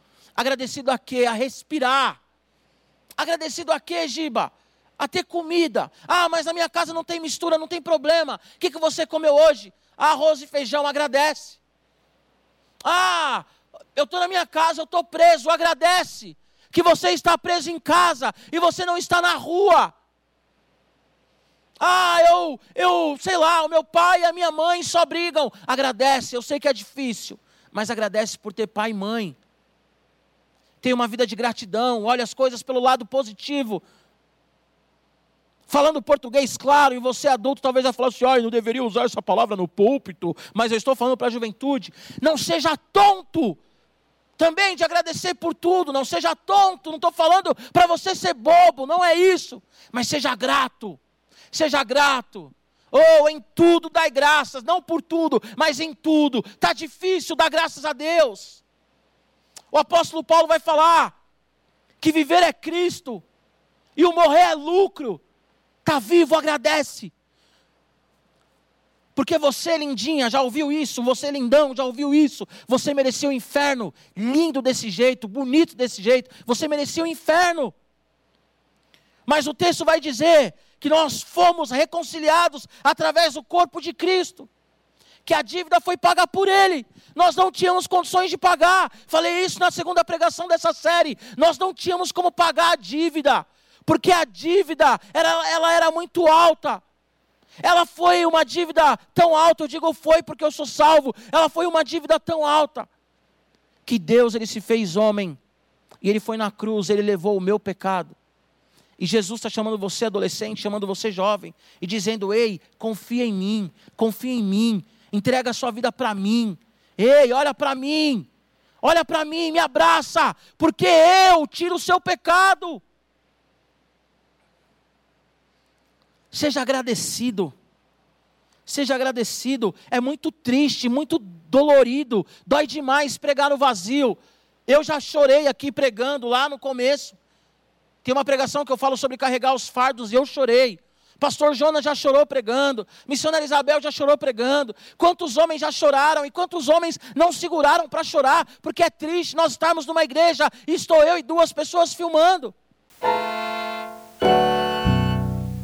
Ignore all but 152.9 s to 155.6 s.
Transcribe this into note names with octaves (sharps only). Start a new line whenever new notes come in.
A3 F4 B4 A5 A#5
D2 F#3 A3 B4 F#5 F#6
B1 F#2 B2